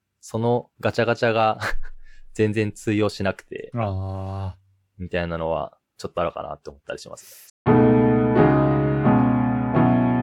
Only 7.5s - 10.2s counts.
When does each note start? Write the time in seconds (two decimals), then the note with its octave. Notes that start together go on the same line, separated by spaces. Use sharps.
7.66 C#2 B2 A3 D#4
8.35 C#2 C#3 G#3 D#4 F#4
9.04 C#2 B2 G#3 C#4
9.74 B2 F#3 C#4 E4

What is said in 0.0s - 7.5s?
そのガチャガチャが全然通用しなくて、あみたいなのは、ちょっとあるかなって思ったりします。